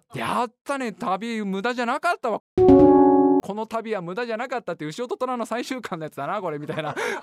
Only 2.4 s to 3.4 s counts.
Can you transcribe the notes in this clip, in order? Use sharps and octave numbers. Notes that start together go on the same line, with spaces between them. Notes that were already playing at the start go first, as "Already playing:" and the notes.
F#4
C#4
D4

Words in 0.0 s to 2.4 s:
やったね旅無駄じゃなかったわ。